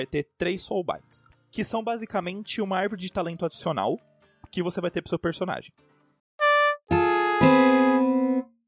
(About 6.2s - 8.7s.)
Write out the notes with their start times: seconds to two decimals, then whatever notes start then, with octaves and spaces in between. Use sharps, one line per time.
6.41 D5
6.91 F4 G#4 A4
7.41 B3 C4 B4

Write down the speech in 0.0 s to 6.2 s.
ter três Soul Bites, que são basicamente uma árvore de talento adicional que você vai ter pro seu personagem.